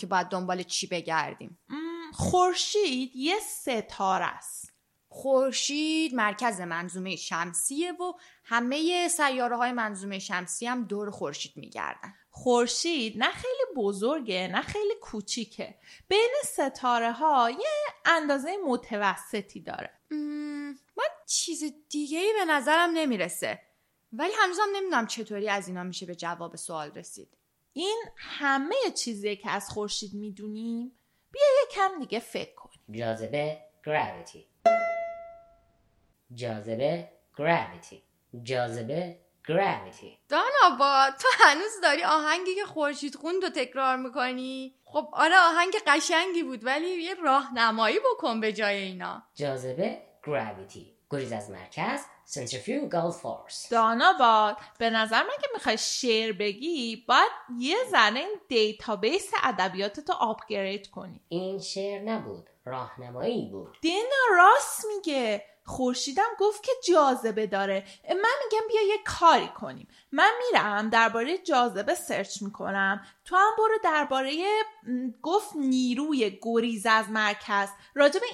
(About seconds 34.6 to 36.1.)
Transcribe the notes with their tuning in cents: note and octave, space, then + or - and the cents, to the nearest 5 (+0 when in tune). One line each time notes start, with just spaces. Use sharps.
E5 +45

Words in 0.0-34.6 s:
باید دنبال چی بگردیم. خورشید یه ستاره است. خورشید مرکز منظومه شمسیه و همه سیاره های منظومه شمسی هم دور خورشید میگردن. خورشید نه خیلی بزرگه نه خیلی کوچیکه. بین ستاره ها یه اندازه متوسطی داره. من چیز دیگه ای به نظرم nemiرسه ولی هنوزم نمی‌دونم چطوری از اینا میشه به جواب سوال رسید. این همه چیزیه که از خورشید می‌دونیم بیا یه کم دیگه فکر کنیم. جاذبه gravity.